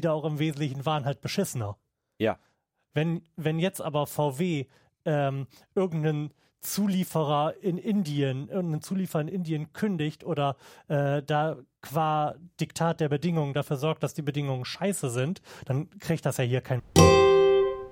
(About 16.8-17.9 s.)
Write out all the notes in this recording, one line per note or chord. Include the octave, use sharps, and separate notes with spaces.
G4 C5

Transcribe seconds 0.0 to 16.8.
da auch im Wesentlichen waren, halt beschissener. ja, Wenn, wenn jetzt aber VW ähm, irgendeinen Zulieferer in Indien, irgendeinen Zulieferer in Indien kündigt oder äh, da qua Diktat der Bedingungen dafür sorgt, dass die Bedingungen scheiße sind, dann kriegt das ja hier kein